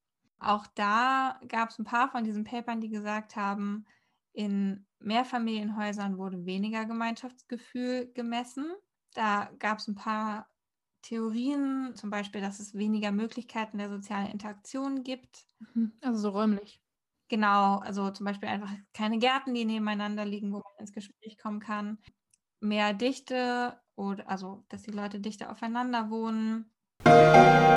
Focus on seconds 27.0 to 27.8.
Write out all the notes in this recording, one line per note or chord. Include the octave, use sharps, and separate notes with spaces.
D#3 D#5 F5
F#3 B3 F5 G5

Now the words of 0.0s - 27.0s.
Auch da gab es ein paar von diesen Papern, die gesagt haben, in Mehrfamilienhäusern wurde weniger Gemeinschaftsgefühl gemessen. Da gab es ein paar Theorien, zum Beispiel, dass es weniger Möglichkeiten der sozialen Interaktion gibt. Mhm. Also so räumlich. Genau, also zum Beispiel einfach keine Gärten, die nebeneinander liegen, wo man ins Gespräch kommen kann. Mehr Dichte oder also, dass die Leute dichter aufeinander wohnen,